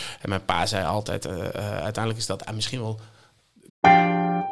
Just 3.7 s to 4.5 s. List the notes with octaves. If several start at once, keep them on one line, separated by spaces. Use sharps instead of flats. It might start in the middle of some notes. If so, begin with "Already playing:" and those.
F3 D4 G4 F5 G5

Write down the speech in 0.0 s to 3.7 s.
En mijn pa zei altijd, uh, uh, uiteindelijk is dat uh, misschien wel